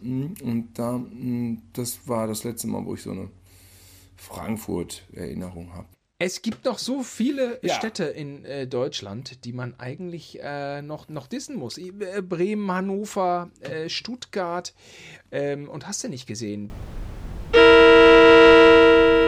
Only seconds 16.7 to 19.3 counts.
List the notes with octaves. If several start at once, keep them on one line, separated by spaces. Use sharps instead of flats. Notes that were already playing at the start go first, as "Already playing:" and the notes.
E4 A#4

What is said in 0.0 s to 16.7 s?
mh, Und da, mh, das war das letzte Mal, wo ich so eine Frankfurt-Erinnerung habe. Es gibt noch so viele Ja. Städte in äh, Deutschland, die man eigentlich äh, noch, noch dissen muss. Äh, Bremen, Hannover, äh, Stuttgart ähm, und hast du nicht gesehen.